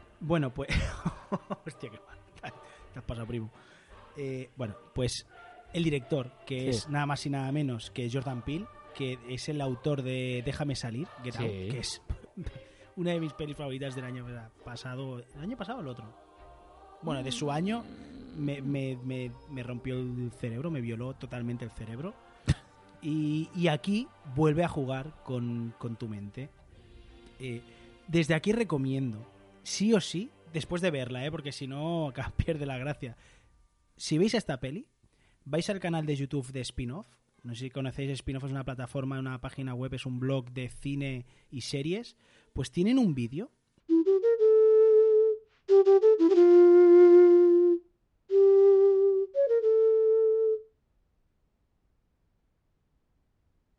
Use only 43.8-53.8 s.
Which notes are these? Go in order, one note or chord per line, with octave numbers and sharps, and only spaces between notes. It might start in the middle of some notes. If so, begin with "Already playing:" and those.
E4
G4
A#4
A4
G4
G4
A4
E4
G4
F4
G4
C#5
A#4
A4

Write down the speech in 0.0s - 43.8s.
Bueno, pues. Hostia, qué mal. Te has pasado, primo. Eh, bueno, pues el director, que Sí. es nada más y nada menos que Jordan Peele, que es el autor de Déjame salir, Get Sí. Out, que es una de mis pelis favoritas del año pasado. ¿El año pasado o el otro? Bueno, de su año me, me- me- me rompió el cerebro, me violó totalmente el cerebro. Y, y aquí vuelve a jugar con, con tu mente. Eh, desde aquí recomiendo, sí o sí, después de verla, ¿eh? porque si no, acá pierde la gracia. Si veis esta peli, vais al canal de YouTube de Spin-Off. No sé si conocéis, Spin-Off es una plataforma, una página web, es un blog de cine y series. Pues tienen un vídeo